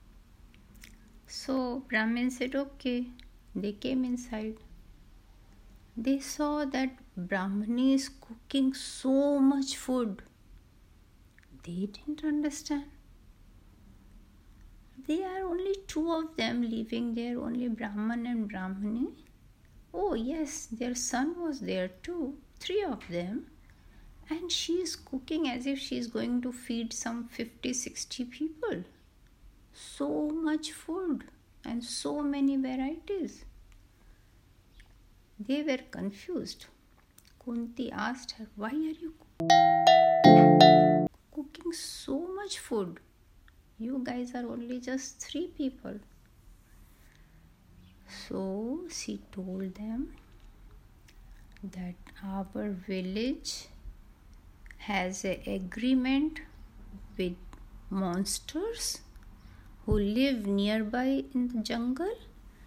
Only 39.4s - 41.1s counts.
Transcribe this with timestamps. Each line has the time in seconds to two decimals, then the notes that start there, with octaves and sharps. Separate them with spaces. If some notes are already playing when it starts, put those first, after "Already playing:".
Already playing: E3
39.50 F5 G5
39.87 E5 F#5
40.24 D3 F3 A3 F5 G5
40.61 E5 F#5